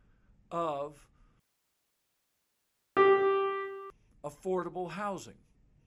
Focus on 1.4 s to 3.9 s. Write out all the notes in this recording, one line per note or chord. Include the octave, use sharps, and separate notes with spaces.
G4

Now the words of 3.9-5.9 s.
affordable housing.